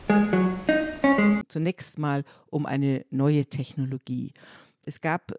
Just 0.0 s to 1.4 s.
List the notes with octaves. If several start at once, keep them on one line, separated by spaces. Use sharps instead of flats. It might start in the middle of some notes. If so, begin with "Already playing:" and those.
G#3
F#3
D#4
C#4
G#3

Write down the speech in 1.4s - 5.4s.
zunächst mal um eine neue Technologie. Es gab